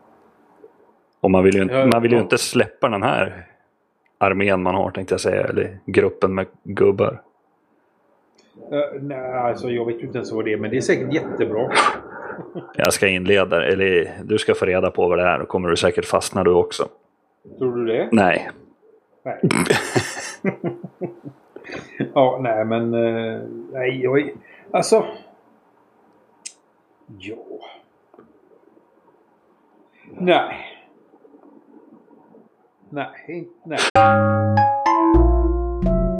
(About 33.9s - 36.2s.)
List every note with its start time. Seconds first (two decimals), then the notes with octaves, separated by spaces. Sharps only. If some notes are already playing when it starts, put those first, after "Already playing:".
33.96 G#2 C#5 G5 D#6 F6
34.57 G#5
34.86 E4 A5 B5 C6
35.14 A#1 F4
35.82 F1 F#3 E5